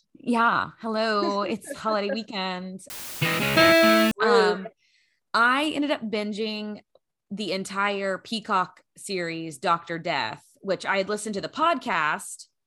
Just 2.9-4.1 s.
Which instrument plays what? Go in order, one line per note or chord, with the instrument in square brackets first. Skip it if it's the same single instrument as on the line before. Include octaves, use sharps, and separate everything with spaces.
[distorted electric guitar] E3 D#5
G#3 C#4
[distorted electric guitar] F3 D#4 [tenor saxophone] E4
[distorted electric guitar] E5
A3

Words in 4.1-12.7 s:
Um, I ended up binging the entire Peacock series, Doctor Death, which I had listened to the podcast.